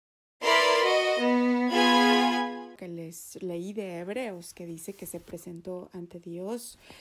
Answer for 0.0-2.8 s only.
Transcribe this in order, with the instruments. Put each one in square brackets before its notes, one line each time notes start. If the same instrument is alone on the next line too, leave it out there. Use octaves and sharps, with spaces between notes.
[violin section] E4 A#4 B4 D5 B5 C6
F#4 D#5
B3
B3 F4 G#4 G#5 B5 G#6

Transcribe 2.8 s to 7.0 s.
que les leí de Hebreos, que dice que se presentó ante Dios